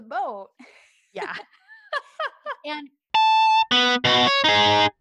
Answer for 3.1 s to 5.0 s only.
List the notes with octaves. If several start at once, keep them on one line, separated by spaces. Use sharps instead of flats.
A5
B3
B2 F#4
C#5
D#4 G#4